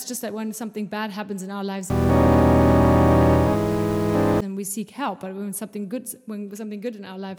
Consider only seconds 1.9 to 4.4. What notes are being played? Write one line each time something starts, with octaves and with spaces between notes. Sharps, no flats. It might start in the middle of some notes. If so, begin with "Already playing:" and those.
Already playing: E2 B2 G3
C#4 D#4
G#2 E3 G#3
C4 D4